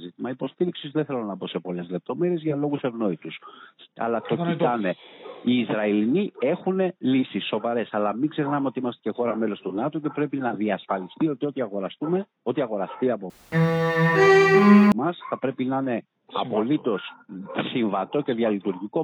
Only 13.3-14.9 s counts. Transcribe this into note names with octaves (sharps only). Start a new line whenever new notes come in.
E3
G4
G#3